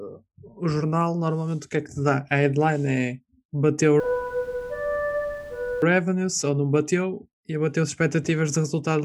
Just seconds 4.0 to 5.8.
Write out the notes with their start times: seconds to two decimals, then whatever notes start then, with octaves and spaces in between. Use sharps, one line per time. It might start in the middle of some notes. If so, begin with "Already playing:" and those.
Already playing: B4
4.70 D5
5.50 B4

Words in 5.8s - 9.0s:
revenues ou não bateu, e bateu as expectativas de resultado